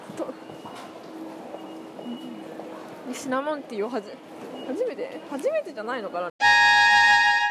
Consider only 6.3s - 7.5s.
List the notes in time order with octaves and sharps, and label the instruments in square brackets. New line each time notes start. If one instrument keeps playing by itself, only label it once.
[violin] G#5 A#5